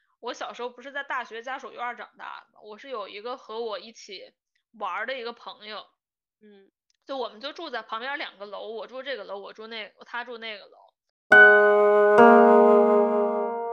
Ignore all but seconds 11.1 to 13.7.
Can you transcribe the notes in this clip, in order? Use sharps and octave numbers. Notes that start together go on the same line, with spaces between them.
G#3 F#5
A#3